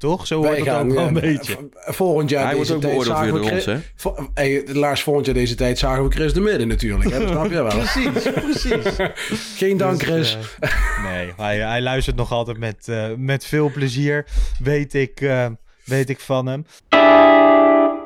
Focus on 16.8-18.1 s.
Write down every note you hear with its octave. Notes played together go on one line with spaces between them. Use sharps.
D4 E4 G4 G#4 E5